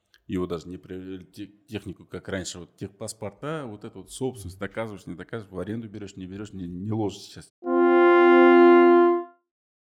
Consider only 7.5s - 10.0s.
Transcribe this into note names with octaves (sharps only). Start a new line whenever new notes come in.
C4 F4